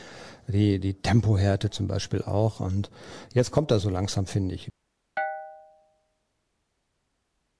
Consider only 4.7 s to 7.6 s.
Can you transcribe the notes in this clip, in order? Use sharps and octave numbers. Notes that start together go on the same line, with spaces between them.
D#5 G5 F#6 B6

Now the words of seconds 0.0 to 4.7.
Die, die Tempohärte zum Beispiel auch. Und jetzt kommt er so langsam, finde ich.